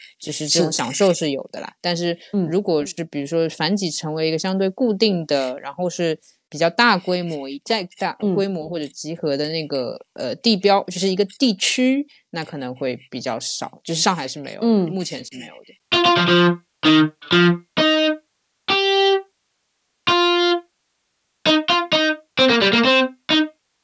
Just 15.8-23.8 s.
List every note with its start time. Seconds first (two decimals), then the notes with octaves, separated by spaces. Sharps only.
15.94 F4
16.06 F4
16.18 F3
16.29 F3
16.86 D#3
17.32 F3
17.78 D#4
18.70 G4
20.08 F4
21.47 D#4
21.70 F4
21.93 D#4
22.39 C4
22.50 A#3
22.62 G3
22.73 A#3
22.85 C4
23.30 D#4